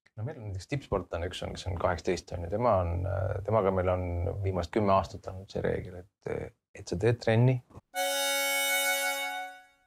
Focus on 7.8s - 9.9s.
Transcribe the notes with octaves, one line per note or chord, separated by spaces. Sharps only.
C#4 F#5